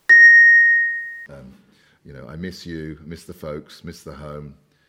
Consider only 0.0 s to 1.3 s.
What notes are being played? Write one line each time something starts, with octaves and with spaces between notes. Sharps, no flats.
A#6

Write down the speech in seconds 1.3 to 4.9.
Um, you know, I miss you, miss the folks, miss the home.